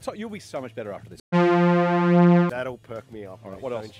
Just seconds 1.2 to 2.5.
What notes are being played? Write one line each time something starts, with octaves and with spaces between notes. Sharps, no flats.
F3